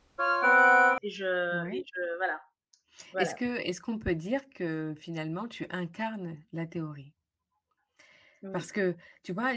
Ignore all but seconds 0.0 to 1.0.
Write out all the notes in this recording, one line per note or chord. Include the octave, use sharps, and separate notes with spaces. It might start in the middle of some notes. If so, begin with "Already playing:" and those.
F4 C#5 F6
B3 C4 F#5 D7